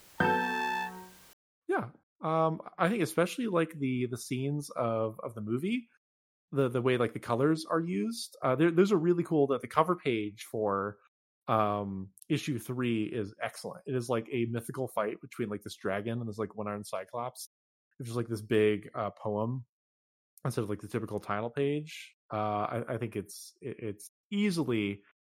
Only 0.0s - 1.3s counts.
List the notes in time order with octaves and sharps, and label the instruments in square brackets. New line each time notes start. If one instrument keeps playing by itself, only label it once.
[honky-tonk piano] F#3 G6 [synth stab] B3 A4 [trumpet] A5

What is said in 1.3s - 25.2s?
yeah. Um i think especially like the the scenes of of the movie the the way like the colors are used uh those are really cool that the cover page for um issue three is excellent. It is like a mythical fight between like this dragon and this like one-armed cyclops. It's just like this big uh poem instead of like the typical title page uh i, I think it's it, it's easily